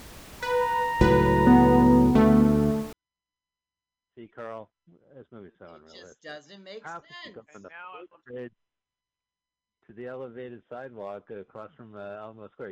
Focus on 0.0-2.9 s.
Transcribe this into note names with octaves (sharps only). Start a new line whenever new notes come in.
B4 A#5
C#2 A2 F#3 B4
B3
D2 A3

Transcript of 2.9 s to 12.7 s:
See, Carl, this movie's so It unrealistic. just doesn't make How could you sense. go from And the now it footbridge to the elevated sidewalk across from uh, Alamo Square?